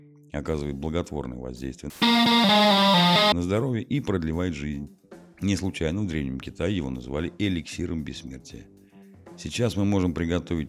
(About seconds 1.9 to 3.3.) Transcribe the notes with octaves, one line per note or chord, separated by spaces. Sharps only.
A#3
A#3
G3
G#3
G3
F3
G#3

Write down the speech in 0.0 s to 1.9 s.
оказывает благотворное воздействие